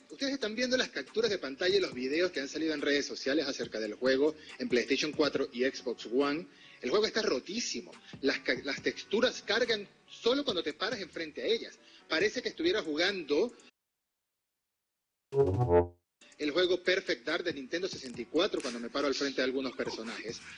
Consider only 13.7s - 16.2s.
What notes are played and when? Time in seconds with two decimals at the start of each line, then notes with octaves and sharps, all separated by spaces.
15.35 C#3
15.42 F#2
15.49 G2
15.56 B2
15.63 F2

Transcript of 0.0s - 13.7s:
Ustedes están viendo las capturas de pantalla y los videos que han salido en redes sociales acerca del juego en PlayStation 4 y Xbox One. El juego está rotísimo. Las, las texturas cargan solo cuando te paras enfrente a ellas. Parece que estuviera jugando